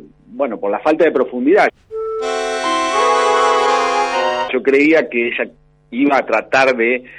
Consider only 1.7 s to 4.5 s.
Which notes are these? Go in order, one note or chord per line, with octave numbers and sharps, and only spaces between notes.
A4
C4 F#4 E5
E4 C6
G#4 A4 B4 C#6
C4 F4 G#5
B2 C5 F#5 A#5